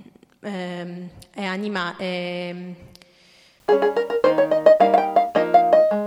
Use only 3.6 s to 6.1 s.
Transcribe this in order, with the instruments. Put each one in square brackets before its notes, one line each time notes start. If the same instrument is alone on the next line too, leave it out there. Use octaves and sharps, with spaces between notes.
[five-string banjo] G3 G#4
C#4
G#4
A#4
A#4
D#3 A#3 D#4 C5
C#5
D#5
D#5
G3 A#3 D#4 F5
F5
G5
F5
F3 A#3 D#4 D#5
F5
D#5
G#3